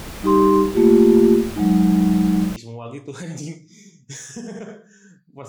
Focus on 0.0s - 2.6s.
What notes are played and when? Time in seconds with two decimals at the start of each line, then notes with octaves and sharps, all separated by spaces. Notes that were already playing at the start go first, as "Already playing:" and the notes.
0.22 G3 D#4 G4 C6
0.75 A3 A#3 F4 G4
1.56 F#3 G#3 D#4